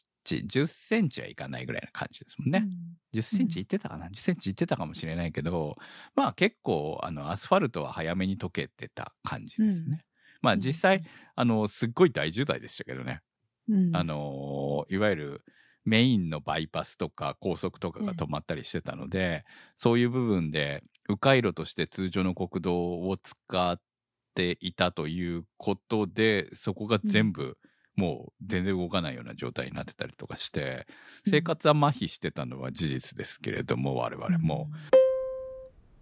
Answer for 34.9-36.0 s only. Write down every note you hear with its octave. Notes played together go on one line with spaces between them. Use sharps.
C5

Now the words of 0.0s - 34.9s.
チ、10センチはいかないぐらいな感じですもんね。10センチいってたかな、?10 センチいってたかもしれないけど、まあ結構、あの、アスファルトは早めに溶けてた感じですね。うんまあ実際、、あの、すっごい大渋滞でしたけどね。うんあ、のーいわゆるメインのバイパスとか高速とかが止まったりしてたので、そういう部分で迂回路として通常の国道を使っていたということで、そこが全部、もう全然動かないような状態になってたりとかして、生活は麻痺してたのは事実ですけれども、我々も。